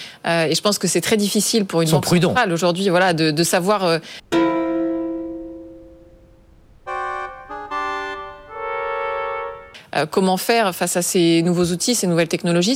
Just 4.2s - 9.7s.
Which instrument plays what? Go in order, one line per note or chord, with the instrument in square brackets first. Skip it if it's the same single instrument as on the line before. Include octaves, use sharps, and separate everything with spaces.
[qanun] F3 E4 F4 A#4
[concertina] F#4 C5 D5 G5
D4 G#4
D4 G4 A5 C6
[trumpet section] G4 A4 A#4 C#5